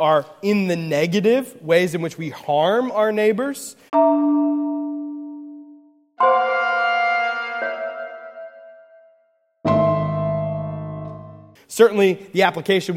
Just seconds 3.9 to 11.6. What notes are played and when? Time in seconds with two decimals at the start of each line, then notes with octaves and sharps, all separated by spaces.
3.93 D4 E5 A#5
6.20 A#3 B3 C5 F5 F#5 C6 D6
7.62 C#5 E5
9.65 G#1 A3 E5 C6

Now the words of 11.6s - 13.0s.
Certainly, the application